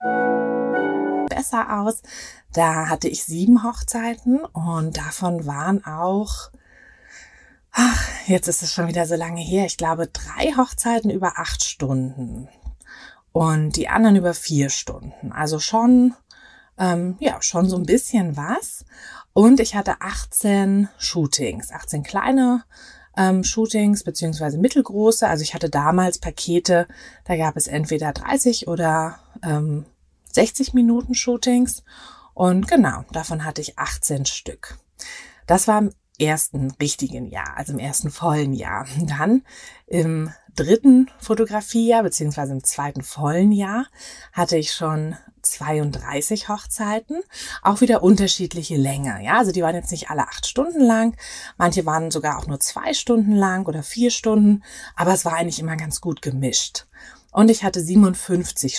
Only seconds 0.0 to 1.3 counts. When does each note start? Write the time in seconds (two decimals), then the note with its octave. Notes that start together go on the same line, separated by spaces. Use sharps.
0.02 A2 E3 A3 C#4 F#5
0.73 A2 G3 D4 F#5
1.08 F#5